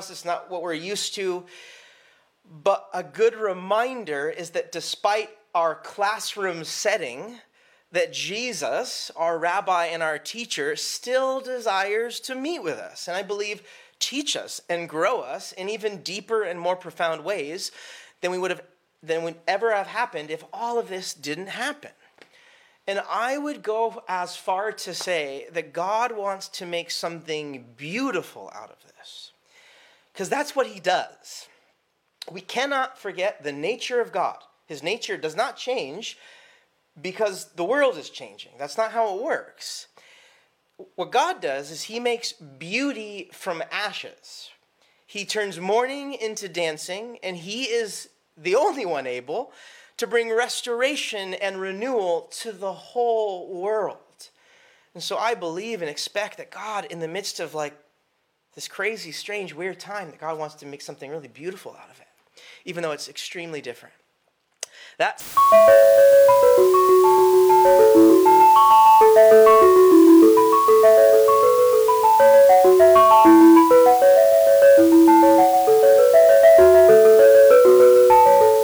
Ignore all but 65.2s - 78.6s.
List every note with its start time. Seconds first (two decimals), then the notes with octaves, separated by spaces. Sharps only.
65.37 C#6
65.52 E5
65.68 C#5
65.83 C#5
65.98 C#5
66.13 C#5
66.28 B5
66.43 B4
66.58 F#4
66.74 C#6
66.89 F#4
67.04 A5
67.18 F#4
67.33 F#4
67.49 A5
67.65 C#5
67.79 A4
67.95 E4
68.10 F#4
68.26 A5
68.40 A5
68.56 C#6
68.70 A5
68.86 A5
69.01 A4
69.16 E5
69.31 A4
69.46 C#6
69.62 F#4
69.76 F#4
69.91 E4
70.07 E4
70.22 A4
70.37 B5
70.52 C#6
70.68 A4
70.83 E5
70.97 C#5
71.13 A4
71.28 C#6
71.43 B4
71.58 B4
71.73 A4
71.88 B5
72.03 A5
72.20 C#5
72.34 C#5
72.49 F#5
72.64 F#4
72.80 E5
72.95 C#6
73.11 A5
73.25 E4
73.41 E4
73.56 B5
73.71 B4
73.86 F#5
74.02 C#5
74.16 E5
74.32 E5
74.47 C#5
74.62 C#5
74.77 E4
74.92 E4
75.08 A5
75.23 C#5
75.38 F#5
75.53 F#5
75.67 A4
75.83 C#5
75.98 B4
76.14 E5
76.29 C#5
76.43 E5
76.58 F#4
76.74 E5
76.89 A4
77.05 A4
77.19 C#5
77.35 C#5
77.50 B4
77.65 F#4
77.80 B4
77.96 B4
78.10 A5
78.26 C#5
78.41 A4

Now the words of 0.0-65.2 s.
us. It's not what we're used to. But a good reminder is that despite our classroom setting, that Jesus, our rabbi and our teacher, still desires to meet with us. And I believe teach us and grow us in even deeper and more profound ways than we would have than would ever have happened if all of this didn't happen. And I would go as far to say that God wants to make something beautiful out of this. Because that's what he does. We cannot forget the nature of God. His nature does not change because the world is changing. That's not how it works. What God does is he makes beauty from ashes. He turns mourning into dancing, and he is the only one able to bring restoration and renewal to the whole world. And so I believe and expect that God, in the midst of like this crazy, strange, weird time, that God wants to make something really beautiful out of it, even though it's extremely different. That